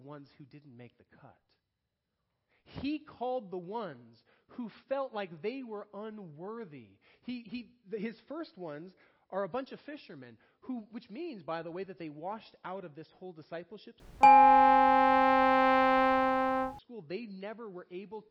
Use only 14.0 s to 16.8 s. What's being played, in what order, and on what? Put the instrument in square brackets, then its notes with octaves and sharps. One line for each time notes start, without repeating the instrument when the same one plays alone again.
[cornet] C4 [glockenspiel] G#5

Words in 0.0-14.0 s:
ones who didn't make the cut. He called the ones who felt like they were unworthy. He, he, his first ones are a bunch of fishermen who, which means, by the way, that they washed out of this whole discipleship